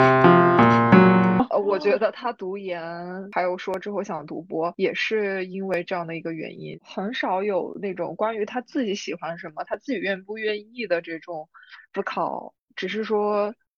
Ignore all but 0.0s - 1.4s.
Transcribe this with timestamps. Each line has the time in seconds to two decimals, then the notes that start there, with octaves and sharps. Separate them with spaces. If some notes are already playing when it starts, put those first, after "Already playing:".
Already playing: C3
0.24 F3
0.59 A#2
0.92 F#3